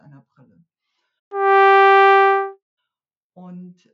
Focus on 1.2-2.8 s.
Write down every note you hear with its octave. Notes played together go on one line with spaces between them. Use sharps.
G4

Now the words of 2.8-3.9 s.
Und,